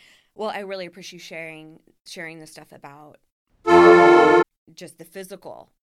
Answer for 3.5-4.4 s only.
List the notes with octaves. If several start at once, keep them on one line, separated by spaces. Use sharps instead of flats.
F2 F4 A4
G3
D#3
F2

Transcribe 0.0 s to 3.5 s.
well i really appreciate you sharing sharing the stuff about